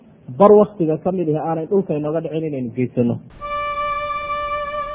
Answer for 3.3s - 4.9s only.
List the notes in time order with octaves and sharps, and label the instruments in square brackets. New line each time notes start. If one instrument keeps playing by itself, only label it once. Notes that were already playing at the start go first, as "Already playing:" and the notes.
[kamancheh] D5 [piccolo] D6
[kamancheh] D5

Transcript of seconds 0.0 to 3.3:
bar waktiga ka mid ihi aanay dhulka inooga dhicin inaynu geysano